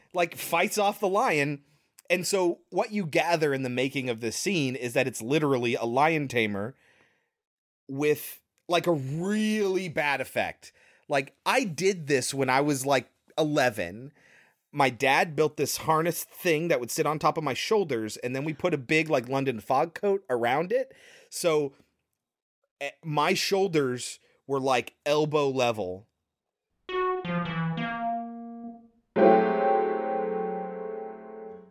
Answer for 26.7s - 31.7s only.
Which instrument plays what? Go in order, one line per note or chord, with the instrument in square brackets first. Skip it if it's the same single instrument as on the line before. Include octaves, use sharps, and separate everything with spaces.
[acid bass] F#4
F3
E3
A#3
[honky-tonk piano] F#3 G#3 A3 C4 E4 G4